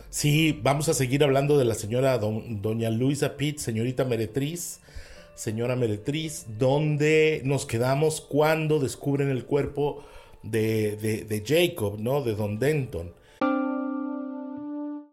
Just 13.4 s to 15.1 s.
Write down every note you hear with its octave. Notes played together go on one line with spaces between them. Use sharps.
C4 D4 D6 F6